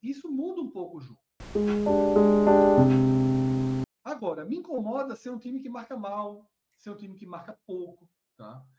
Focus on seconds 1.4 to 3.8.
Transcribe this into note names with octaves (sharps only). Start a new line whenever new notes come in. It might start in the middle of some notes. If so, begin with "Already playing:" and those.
G#3
D4 G4
G#3
D4 G4
C3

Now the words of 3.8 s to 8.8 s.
Agora, me incomoda ser um time que marca mal, ser um time que marca pouco, tá?